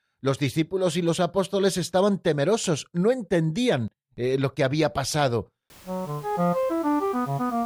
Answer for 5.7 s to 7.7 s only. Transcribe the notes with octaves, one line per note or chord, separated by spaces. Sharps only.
F#3
D3
G#4
F3
C5
E4
D4
G4
B3
C#3
B3
A#3